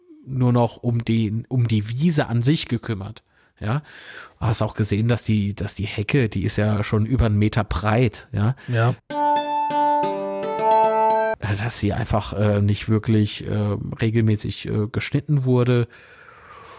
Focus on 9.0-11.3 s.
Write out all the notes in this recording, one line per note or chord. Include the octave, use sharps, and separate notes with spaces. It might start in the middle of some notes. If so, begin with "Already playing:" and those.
D4
A5
D4
G3
A4
A3
E5
A3
G5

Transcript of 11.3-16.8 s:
äh, dass sie einfach äh, nicht wirklich äh, regelmäßig äh, geschnitten wurde.